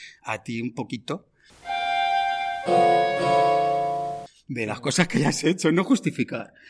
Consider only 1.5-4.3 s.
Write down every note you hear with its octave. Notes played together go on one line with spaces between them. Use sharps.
F5 G5
D3 F3 B3 C#5
D3 F3 E4